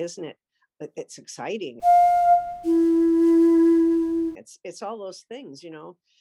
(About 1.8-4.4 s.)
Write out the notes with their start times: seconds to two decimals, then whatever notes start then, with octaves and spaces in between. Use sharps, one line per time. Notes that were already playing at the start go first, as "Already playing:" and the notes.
1.83 F5
2.65 E4